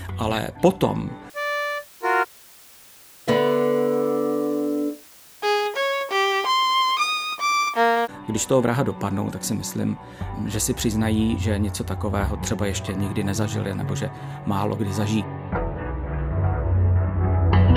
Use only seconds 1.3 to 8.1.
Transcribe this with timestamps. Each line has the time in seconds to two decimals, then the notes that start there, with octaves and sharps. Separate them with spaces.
1.36 D5
2.03 F4 F#4 A#4
3.28 D3 B3 E5
5.43 G#4
5.76 C#5
6.11 G4
6.47 C6
6.99 D#6
7.40 D6
7.76 A#3